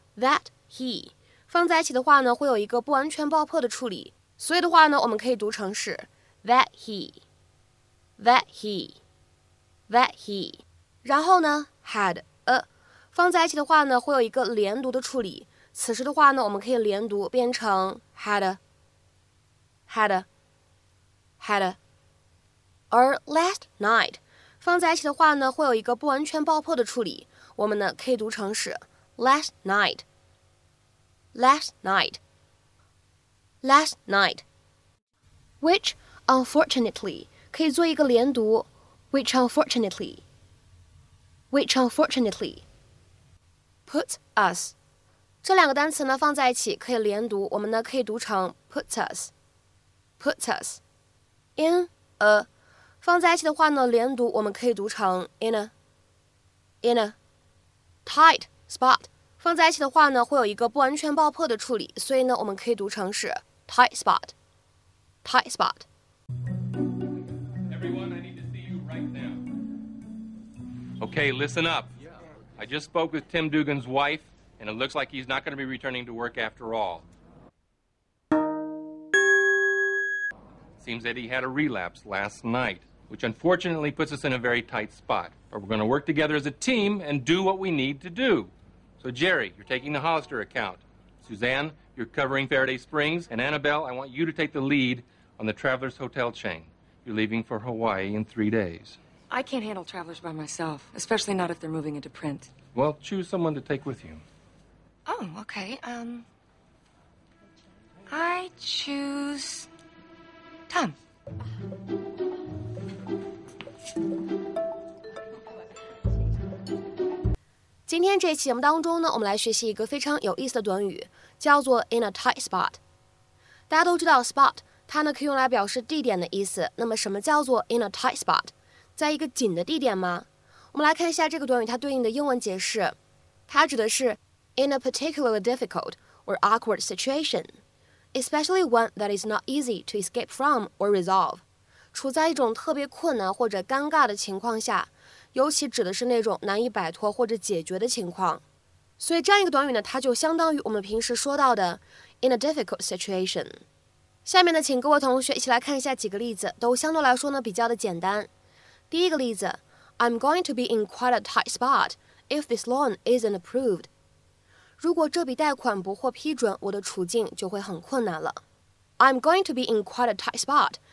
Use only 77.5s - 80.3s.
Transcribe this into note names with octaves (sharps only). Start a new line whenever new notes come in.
D#4
G4 G#6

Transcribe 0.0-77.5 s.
that he 放在一起的话呢，会有一个不完全爆破的处理，所以的话呢，我们可以读成是 that he，that he，that he。然后呢，had a 放在一起的话呢，会有一个连读的处理。此时的话呢，我们可以连读变成 had a, had a, had a。而 last night 放在一起的话呢，会有一个不完全爆破的处理。我们呢可以读成是 last night, last night, last night。which unfortunately 可以做一个连读，which unfortunately, which unfortunately put us 这两个单词呢放在一起可以连读，我们呢可以读成 put us, put us in a 放在一起的话呢连读，我们可以读成 in a, in a tight spot 放在一起的话呢会有一个不完全爆破的处理，所以呢我们可以读成是 tight spot, tight spot。Okay, listen up. I just spoke with Tim Dugan's wife, and it looks like he's not going to be returning to work after all.